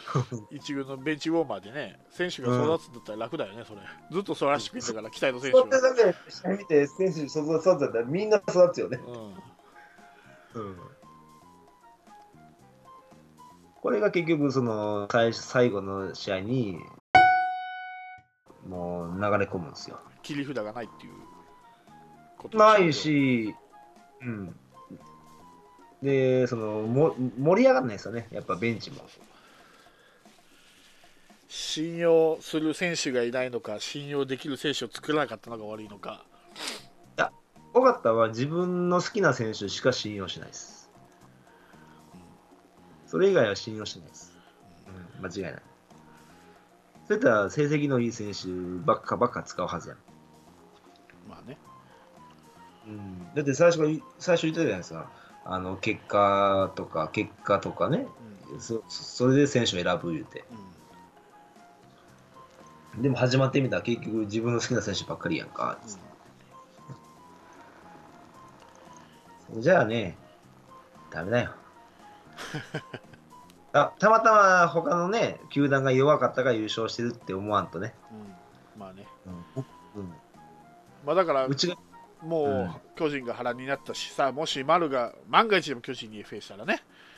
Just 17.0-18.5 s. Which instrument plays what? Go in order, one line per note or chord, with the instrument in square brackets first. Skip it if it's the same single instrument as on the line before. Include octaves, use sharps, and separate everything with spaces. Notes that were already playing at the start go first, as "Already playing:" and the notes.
[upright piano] F#5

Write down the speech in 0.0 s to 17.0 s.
一軍のベンチウォーマーでね、選手が育つんだったら楽だよね、それ。ずっとそらしてくれたから、期待の選手が。そんなだけ試合見て選手育つだったらみんな育つよね。うんうん。これが結局その最最後の試合に